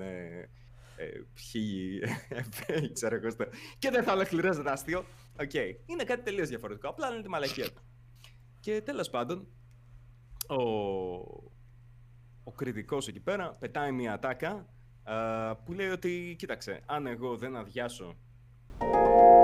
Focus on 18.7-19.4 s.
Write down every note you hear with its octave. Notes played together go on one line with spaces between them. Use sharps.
A#2 F3 A#4
G#4
F4
G#4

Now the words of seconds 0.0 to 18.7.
Ε, ποιοι Εβραίοι, ξέρω εγώ. στο- Και δεν θα ολοκληρώσετε αστείο. Οκ. Είναι κάτι τελείως διαφορετικό. Απλά είναι τη μαλακία του. Και τέλος πάντων, ο, ο κριτικός εκεί πέρα πετάει μια ατάκα α, που λέει ότι κοίταξε, αν εγώ δεν αδειάσω